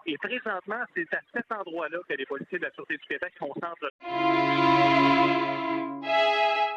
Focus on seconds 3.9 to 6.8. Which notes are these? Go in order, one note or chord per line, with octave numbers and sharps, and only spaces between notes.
C#3 E4 F4
G#4 E5 G#5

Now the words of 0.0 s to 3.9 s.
Et présentement, c'est à cet endroit-là que les policiers de la Sûreté du Québec concentrent